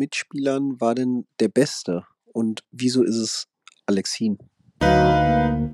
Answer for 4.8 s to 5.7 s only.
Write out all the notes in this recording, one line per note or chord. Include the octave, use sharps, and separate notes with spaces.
D2 F#3 D#4 B4 F5
A#3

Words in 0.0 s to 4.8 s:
Mitspielern war denn der Beste und wieso ist es Alexin?